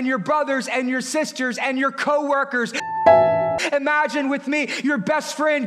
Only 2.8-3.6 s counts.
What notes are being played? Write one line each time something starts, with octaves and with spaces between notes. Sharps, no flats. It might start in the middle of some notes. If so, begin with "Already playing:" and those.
Already playing: A5
E5 G#5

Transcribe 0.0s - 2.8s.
and your brothers and your sisters and your coworkers.